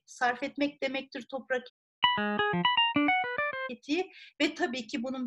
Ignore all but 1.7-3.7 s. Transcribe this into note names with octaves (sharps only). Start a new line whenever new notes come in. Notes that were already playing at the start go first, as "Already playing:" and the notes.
B5
G#3
G#4
F3
B5
A#5
D4
F#5
B4
D5
C5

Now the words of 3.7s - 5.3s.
etiği ve tabii ki bunun